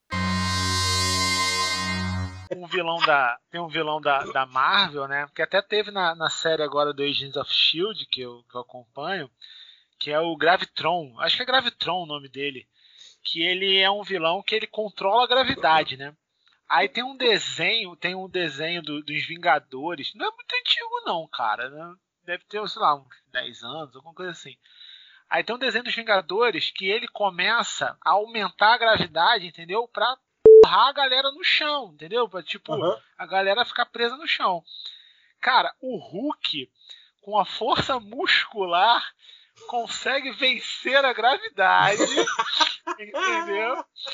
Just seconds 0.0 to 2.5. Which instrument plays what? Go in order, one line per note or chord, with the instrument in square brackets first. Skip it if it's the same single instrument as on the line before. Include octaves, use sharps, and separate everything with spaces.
[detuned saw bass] F#2 [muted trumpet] D#4 [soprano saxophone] C6